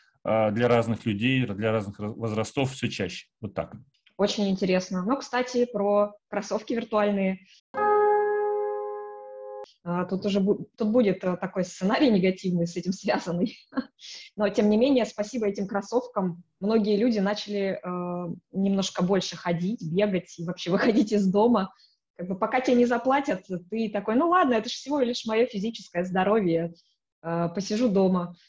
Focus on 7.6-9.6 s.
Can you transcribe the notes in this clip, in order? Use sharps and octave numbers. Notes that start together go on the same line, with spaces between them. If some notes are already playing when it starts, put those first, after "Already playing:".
G#4 C5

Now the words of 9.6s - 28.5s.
А, тут уже тут будет э, такой сценарий негативный с этим связанный. Но, тем не менее, спасибо этим кроссовкам, многие люди начали э, немножко больше ходить, бегать и вообще выходить из дома. Как бы пока тебе не заплатят, ты такой, ну ладно, это же всего лишь мое физическое здоровье, э, посижу дома.